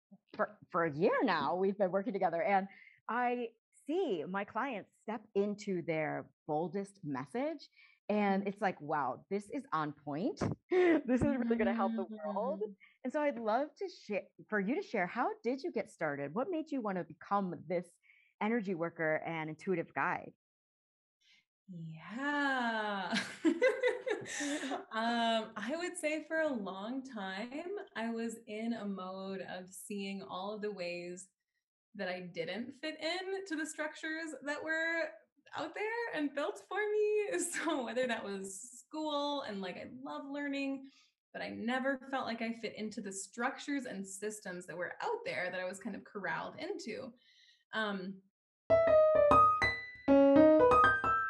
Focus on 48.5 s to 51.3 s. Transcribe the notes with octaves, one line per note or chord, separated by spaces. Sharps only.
E5
D#5
D5
D#6
B6
C#4
D#4
B4
D#6
G6
E6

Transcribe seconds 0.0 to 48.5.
for, for a year now. We've been working together and I see my clients step into their boldest message and it's like wow this is on point this is really going to help the world mm-hmm. and so i'd love to share for you to share how did you get started what made you want to become this energy worker and intuitive guide yeah um, i would say for a long time i was in a mode of seeing all of the ways that i didn't fit in to the structures that were out there and built for me. So whether that was school and like I love learning, but I never felt like I fit into the structures and systems that were out there that I was kind of corralled into. Um,